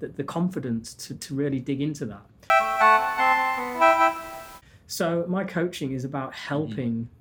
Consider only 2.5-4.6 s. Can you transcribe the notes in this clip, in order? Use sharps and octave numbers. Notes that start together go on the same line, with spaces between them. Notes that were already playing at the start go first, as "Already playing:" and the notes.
Already playing: E5 G5
A3
A3 F#5 A5
C4
C4 A5 C6
C4
B3
E4
E5 G5
E4
E5